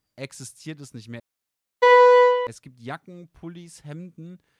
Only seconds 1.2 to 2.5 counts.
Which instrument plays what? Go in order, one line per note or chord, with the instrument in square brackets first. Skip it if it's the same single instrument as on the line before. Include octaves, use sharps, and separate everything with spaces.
[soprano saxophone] B4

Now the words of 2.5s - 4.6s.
Es gibt Jacken, Pullis, Hemden,